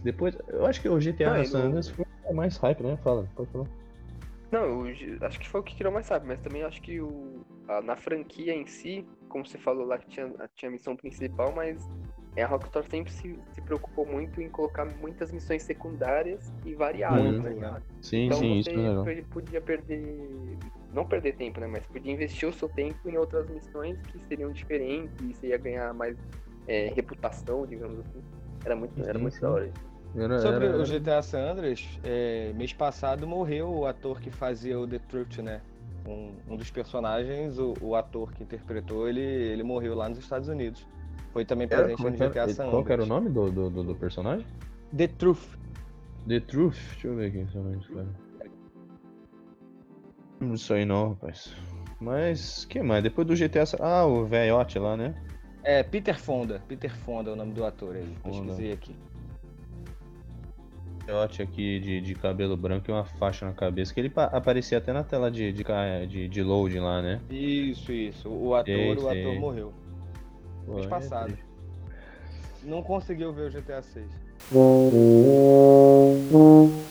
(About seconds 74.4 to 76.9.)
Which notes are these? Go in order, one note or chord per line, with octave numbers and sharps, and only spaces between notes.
C3
A#2
C#3
D#3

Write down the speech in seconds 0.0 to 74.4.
Depois. Eu acho que o GTA ah, San Andreas foi mais hype, né? Fala, pode falar. Não, acho que foi o que criou mais hype, mas também acho que o, a, na franquia em si, como você falou lá que tinha, tinha a missão principal, mas é, a Rockstar sempre se, se preocupou muito em colocar muitas missões secundárias e variáveis, né? Sim, então sim, você isso é podia perder. Não perder tempo, né? Mas podia investir o seu tempo em outras missões que seriam diferentes e você ia ganhar mais é, reputação, digamos assim. Era muito, era muito da hora. Era, Sobre era... o GTA San Andreas, é, mês passado morreu o ator que fazia o The Truth, né? Um, um dos personagens, o, o, ator que interpretou, ele, ele morreu lá nos Estados Unidos. Foi também presente no GTA era, San Andreas. Qual era o nome do, do, do, personagem? The Truth. The Truth? Deixa eu ver aqui nome, cara. Não sei não, rapaz. Mas, que mais? Depois do GTA... Ah, o velhote lá, né? É, Peter Fonda. Peter Fonda é o nome do ator aí. Fonda. Pesquisei aqui. Velhote aqui de, de cabelo branco e uma faixa na cabeça, que ele aparecia até na tela de, de, de, de loading lá, né? Isso, isso. O ator, o ator morreu. Pô, mês é passado. É não conseguiu ver o GTA 6.